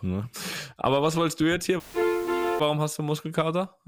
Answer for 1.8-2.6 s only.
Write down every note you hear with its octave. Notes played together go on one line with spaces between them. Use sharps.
F4 A4
C4 F4 A4